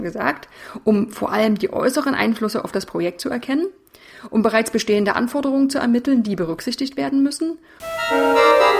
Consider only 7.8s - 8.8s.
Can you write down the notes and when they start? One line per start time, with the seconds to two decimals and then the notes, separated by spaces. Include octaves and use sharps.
7.82 E5
7.98 E5 A#5 F6
8.11 C#4 D#4 A#4
8.35 A#4 C5 D5 A#5 D6 E6
8.60 G4 G#4 F5 A#5 B5 E6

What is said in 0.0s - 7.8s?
gesagt, um vor allem die äußeren Einflüsse auf das Projekt zu erkennen um bereits bestehende Anforderungen zu ermitteln, die berücksichtigt werden müssen,